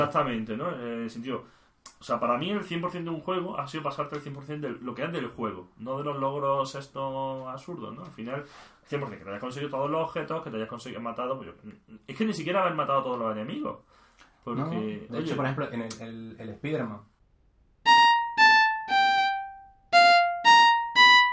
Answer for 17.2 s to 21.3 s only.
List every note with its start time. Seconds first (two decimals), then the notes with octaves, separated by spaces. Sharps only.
17.87 A#5
18.38 A5
18.90 G5
19.94 F5
20.46 A#5
20.97 B5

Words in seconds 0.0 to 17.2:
Exactamente, ¿no? En el sentido. O sea, para mí el 100% de un juego ha sido pasarte el 100% de lo que es del juego, no de los logros estos absurdos, ¿no? Al final, 100% que te hayas conseguido todos los objetos, que te hayas conseguido matado. pues yo- es que ni siquiera haber matado a todos los enemigos. Porque, No, de oye, hecho, por ejemplo, en el, el, el Spider-Man,